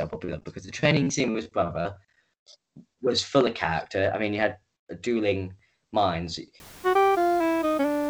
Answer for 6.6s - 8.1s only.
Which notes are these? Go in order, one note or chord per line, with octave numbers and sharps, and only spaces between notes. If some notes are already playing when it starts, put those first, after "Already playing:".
F#4
G4
F4
E4
D#4
C#4
D4